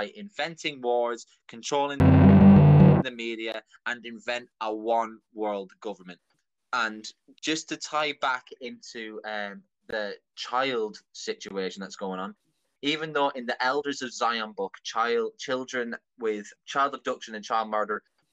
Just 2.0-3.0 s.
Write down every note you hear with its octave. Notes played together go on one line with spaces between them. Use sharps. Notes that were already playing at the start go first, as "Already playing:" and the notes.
Already playing: F#2 D3 C4
G3
G3
D3
F#3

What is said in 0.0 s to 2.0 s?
inventing wars, controlling